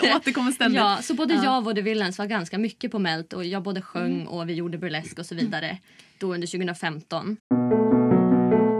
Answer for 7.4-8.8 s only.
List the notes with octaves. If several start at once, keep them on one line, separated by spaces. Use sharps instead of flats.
B2
A3
B2
F#3
B2
A3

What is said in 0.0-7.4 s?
Det återkommer ständigt. Ja, så både jag och Vaudevillens var ganska mycket på Melt och jag både sjöng Mm. och vi gjorde burlesk och så vidare. Då under 2015.